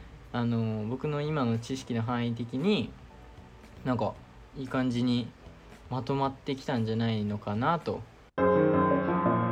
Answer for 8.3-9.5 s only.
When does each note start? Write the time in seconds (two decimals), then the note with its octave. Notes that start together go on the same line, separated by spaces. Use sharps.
8.38 F#2 G#4 C5
8.55 D#3
8.73 F#2
8.91 C#4
9.08 F3
9.26 A#2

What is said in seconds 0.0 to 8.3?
あの僕の今の知識の範囲的になんかいい感じにまとまってきたんじゃないのかなと